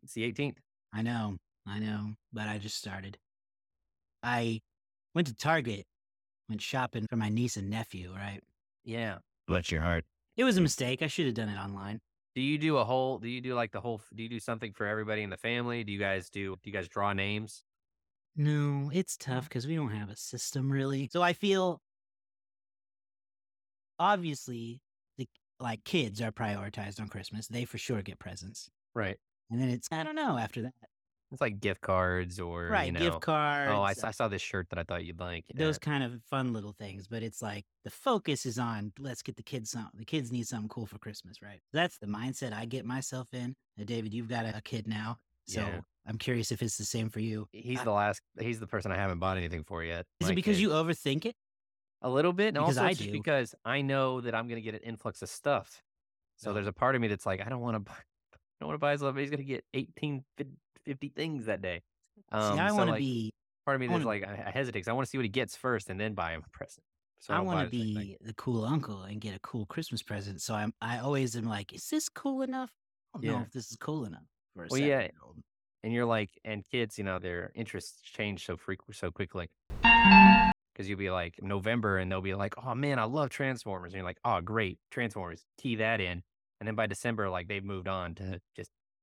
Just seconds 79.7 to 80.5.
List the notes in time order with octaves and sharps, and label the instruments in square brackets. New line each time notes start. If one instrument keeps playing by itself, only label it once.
[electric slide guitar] A#3 A#5
G3
A5
A#3